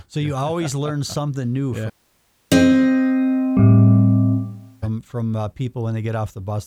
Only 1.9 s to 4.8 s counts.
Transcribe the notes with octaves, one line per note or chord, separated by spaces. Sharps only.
C4 D#5
A2 G3